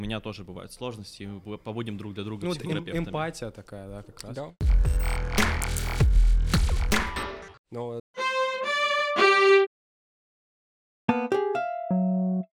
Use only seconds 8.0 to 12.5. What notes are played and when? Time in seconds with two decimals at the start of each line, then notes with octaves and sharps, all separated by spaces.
8.18 C5
8.65 D5
9.18 G4
11.09 A#3 B3 A5
11.32 G4 G#4
11.55 E5 F5
11.91 F#3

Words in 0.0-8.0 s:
меня тоже бывают сложности, и мы побудем друг для друга Ну, вот эм- психотерапевтами. эмпатия такая, да, как раз. Да. Но